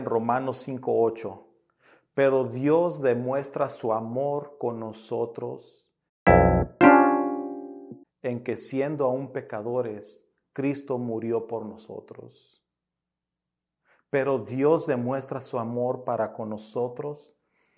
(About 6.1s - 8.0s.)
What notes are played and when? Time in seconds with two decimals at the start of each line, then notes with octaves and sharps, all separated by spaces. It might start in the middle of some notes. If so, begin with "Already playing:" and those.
6.27 B1 F2 E4
6.81 C#4 D4 F4 G4 C5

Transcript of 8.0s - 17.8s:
en que siendo aún pecadores, Cristo murió por nosotros. Pero Dios demuestra su amor para con nosotros